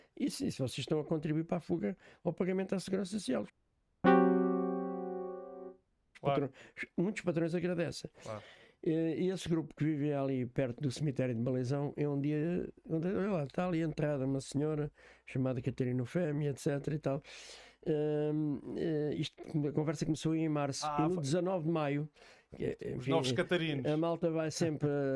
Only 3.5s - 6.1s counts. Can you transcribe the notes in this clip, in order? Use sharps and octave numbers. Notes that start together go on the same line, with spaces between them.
F#3 C4 F#4 G4